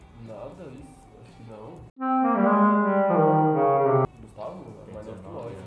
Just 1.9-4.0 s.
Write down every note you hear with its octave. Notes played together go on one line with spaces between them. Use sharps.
C4
A#3
G3
G#3
G3
F3
D#3
C#3
C#3
C3